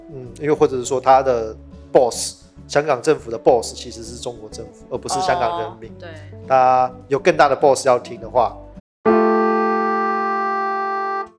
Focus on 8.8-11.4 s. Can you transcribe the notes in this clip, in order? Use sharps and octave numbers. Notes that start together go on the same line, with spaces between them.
A3 F4 G4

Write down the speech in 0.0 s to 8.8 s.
嗯，因为或者是说他的 boss，香港政府的 boss 其实是中国政府，而不是香港人民哦。对，他有更大的 boss 要听的话，